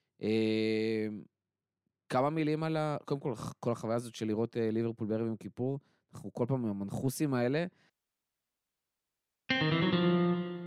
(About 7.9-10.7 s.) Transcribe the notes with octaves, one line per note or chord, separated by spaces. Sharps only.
C4
D#3
E3
F#3
F3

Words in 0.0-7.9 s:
אה, כמה מילים על ה... קודם כל, כל החוויה הזאת של לראות אה, ליברפול בערב יום כיפור, אנחנו כל פעם עם המנחוסים האלה.